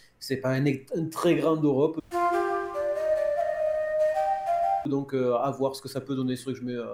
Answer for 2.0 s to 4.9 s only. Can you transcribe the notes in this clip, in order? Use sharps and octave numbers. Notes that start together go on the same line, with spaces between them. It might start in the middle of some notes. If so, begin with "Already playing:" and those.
F4
G4
D5
D#5
D5
F5
D#5
D#5
G5
F5
G5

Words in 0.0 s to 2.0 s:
c'est pas un, très grand d'Europe.